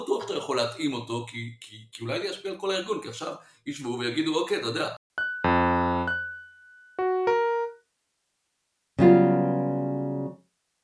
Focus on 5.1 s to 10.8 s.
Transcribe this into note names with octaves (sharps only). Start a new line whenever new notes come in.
F#6
F2
F#6
F#4
A#4
C#3 F#3 G3 B3 F4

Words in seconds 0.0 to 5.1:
בטוח שאתה יכול להתאים אותו, כי, כי, כי אולי זה ישפיע על כל הארגון, כי עכשיו ישבו ויגידו, אוקיי, אתה יודע,